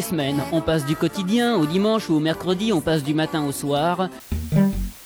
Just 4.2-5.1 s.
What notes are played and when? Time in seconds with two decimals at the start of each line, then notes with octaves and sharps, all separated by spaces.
4.31 D#2
4.52 D#3 G3
4.73 F#1